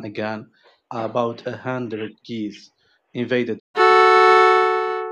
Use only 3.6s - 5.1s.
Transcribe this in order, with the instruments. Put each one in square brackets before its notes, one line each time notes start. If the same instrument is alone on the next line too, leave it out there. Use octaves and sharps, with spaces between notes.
[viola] F#4 A4